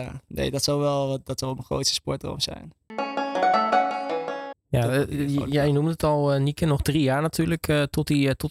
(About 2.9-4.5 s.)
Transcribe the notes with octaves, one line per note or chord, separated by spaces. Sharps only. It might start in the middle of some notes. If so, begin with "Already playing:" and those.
Already playing: A3
C#4
C#4
F#3
F#5
A3 E5
C#4 F#5
C#4
E3
C#4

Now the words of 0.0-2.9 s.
nee, dat zou wel, dat zou mijn grootste sportdroom zijn.